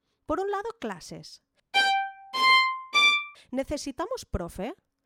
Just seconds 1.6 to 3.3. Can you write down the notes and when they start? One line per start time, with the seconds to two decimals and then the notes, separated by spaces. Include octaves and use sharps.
1.74 G5
2.35 C6
2.94 D6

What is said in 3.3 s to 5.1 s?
Necesitamos profe,